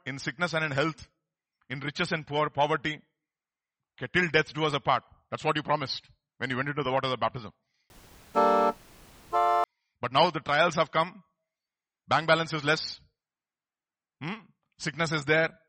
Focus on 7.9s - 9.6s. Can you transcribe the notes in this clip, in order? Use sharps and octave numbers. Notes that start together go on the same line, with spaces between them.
G3 A#3 D4 A4
F4 A4 D5 F5